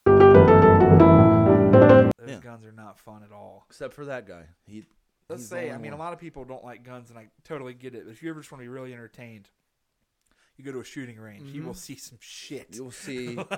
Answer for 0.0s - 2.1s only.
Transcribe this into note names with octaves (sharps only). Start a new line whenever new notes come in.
G1 G4
G4
F#2 E3 A3 B4
A4
G1 A4
F#4
F#2 E3 A3
E4
A2
G3 D4
A2 C4
D4
C4